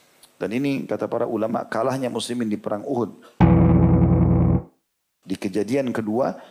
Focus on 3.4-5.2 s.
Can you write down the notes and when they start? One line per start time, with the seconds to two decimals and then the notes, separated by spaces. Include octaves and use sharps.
3.41 B1 F2 E3